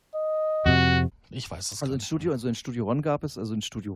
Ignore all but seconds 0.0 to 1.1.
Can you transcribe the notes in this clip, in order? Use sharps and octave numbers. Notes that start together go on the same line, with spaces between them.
D#5
F2 C3 F#4